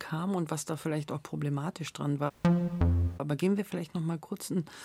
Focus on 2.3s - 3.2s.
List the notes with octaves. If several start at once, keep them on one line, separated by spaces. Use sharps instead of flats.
F3
F2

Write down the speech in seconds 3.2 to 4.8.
Aber gehen wir vielleicht noch mal kurz einen